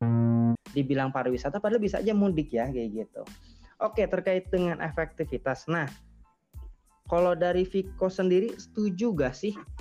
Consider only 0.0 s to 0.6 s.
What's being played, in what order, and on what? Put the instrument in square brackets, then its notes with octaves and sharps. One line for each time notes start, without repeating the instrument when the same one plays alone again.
[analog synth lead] A#2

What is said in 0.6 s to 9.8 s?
dibilang pariwisata padahal bisa aja mudik ya kayak gitu. Oke, terkait dengan efektivitas. Nah, kalau dari Viko sendiri setuju gak sih